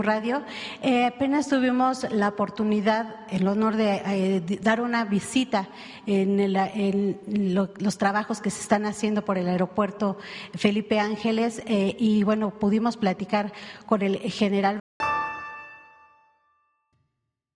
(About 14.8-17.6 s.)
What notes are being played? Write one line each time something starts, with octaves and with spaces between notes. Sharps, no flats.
A5 D6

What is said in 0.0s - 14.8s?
Radio. Eh, apenas tuvimos la oportunidad, el honor de, eh, dar una visita en, los trabajos que se están haciendo por el aeropuerto Felipe Ángeles y bueno, pudimos platicar con el general